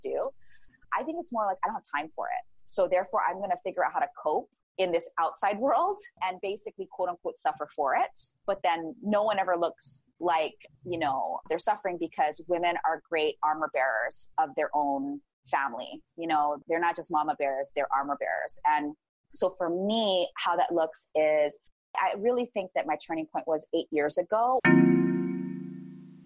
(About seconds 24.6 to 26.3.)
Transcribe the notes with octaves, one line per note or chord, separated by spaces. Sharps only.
D#3 F#3 A#3 C4 E4 F4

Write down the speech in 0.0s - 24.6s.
do. I think it's more like, I don't have time for it. So therefore, I'm going to figure out how to cope in this outside world and basically quote unquote suffer for it. But then no one ever looks like, you know, they're suffering because women are great armor bearers of their own family. You know, they're not just mama bears, they're armor bearers. And so for me, how that looks is I really think that my turning point was eight years ago.